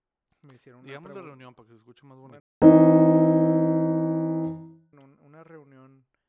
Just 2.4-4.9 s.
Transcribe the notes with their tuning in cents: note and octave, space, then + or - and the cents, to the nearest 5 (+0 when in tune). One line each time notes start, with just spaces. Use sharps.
E3 -20 C4 +0 D#4 +0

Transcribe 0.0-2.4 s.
me hicieron una Digamos la pregun- reunión para que se escuche más bonito.